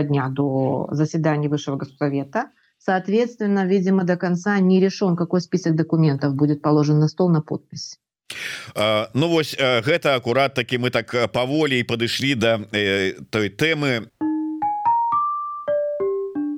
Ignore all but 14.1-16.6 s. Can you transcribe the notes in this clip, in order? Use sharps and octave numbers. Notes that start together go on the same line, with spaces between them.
D#4
G#5
A#5
D6
D5
G4
D4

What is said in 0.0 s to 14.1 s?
дня до заседания Высшего Госсовета. Соответственно, видимо, до конца не решен, какой список документов будет положен на стол на подпись. Ну вось гэта акурат такі мы так паволей падышлі да той тэмы